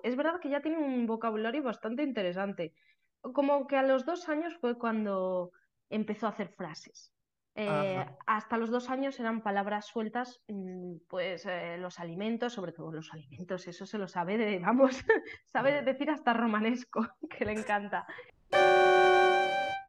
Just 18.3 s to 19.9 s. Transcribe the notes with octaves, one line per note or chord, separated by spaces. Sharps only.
F#4 C#5 D5 G5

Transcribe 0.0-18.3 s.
Es verdad que ya tiene un vocabulario bastante interesante. Como que a los dos años fue cuando empezó a hacer frases. Eh, hasta los dos años eran palabras sueltas, mm, pues eh, los alimentos, sobre todo los alimentos, eso se lo sabe de, vamos, sabe de decir hasta romanesco, que le encanta.